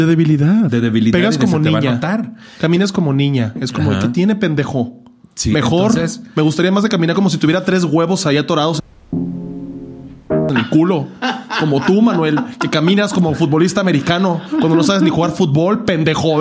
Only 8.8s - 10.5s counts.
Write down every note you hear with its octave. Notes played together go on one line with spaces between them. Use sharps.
F1 F2 C#3 F3 C4
D#3 G3 A#3 D#4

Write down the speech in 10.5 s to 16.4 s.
en el culo. Como tú, Manuel, que caminas como futbolista americano cuando no sabes ni jugar fútbol, pendejo